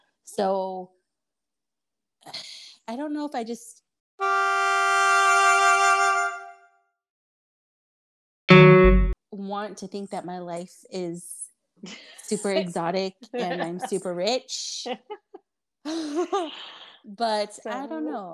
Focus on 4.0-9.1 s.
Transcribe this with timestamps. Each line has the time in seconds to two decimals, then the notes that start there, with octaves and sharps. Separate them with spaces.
4.22 G4 F5
8.50 D#3 F#3
8.84 G1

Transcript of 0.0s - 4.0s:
So I don't know if I just